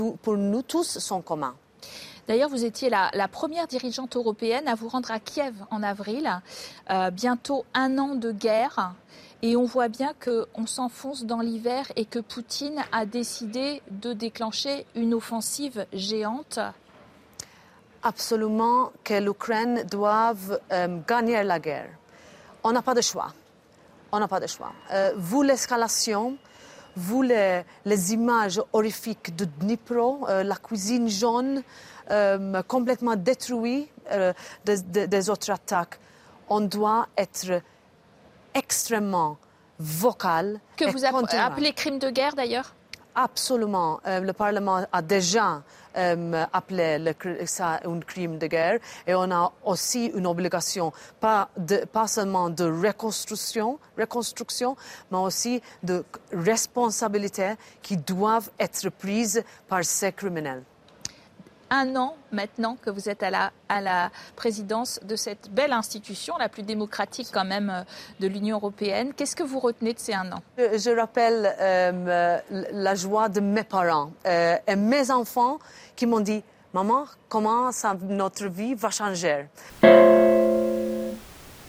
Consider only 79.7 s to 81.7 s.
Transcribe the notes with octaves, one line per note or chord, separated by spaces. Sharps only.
A3 F4 C5 C#5 E5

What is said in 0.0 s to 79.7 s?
pour nous tous sont communs. D'ailleurs, vous étiez la, la, première dirigeante européenne à vous rendre à Kiev en avril, euh, bientôt un an de guerre. Et on voit bien qu'on s'enfonce dans l'hiver et que Poutine a décidé de déclencher une offensive géante. Absolument que l'Ukraine doive euh, gagner la guerre on n'a pas de choix. On n'a pas de choix. Euh, vous, l'escalation, vous, les, images horrifiques de Dnipro, euh, la cuisine jaune euh, complètement détruite des, autres attaques, on doit être extrêmement vocal. Que vous appelez crime de guerre d'ailleurs? Absolument. le Parlement a déjà euh, appeler ça un crime de guerre. Et on a aussi une obligation, pas, de, pas seulement de reconstruction, reconstruction, mais aussi de responsabilité qui doivent être prises par ces criminels un an maintenant que vous êtes à la, présidence de cette belle institution, la plus démocratique quand même euh, de l'Union européenne. Qu'est-ce que vous retenez de ces un an? Je, rappelle euh, la joie de mes parents euh, et mes enfants qui m'ont dit, maman, comment notre vie va changer?